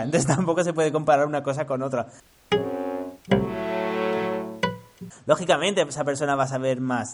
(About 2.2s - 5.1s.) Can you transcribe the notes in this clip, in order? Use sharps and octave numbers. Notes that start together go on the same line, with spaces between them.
F#2 C4 C#4 G#4
C2 A2 F#3 A3
B4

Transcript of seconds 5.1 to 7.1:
Lógicamente esa persona va a saber más.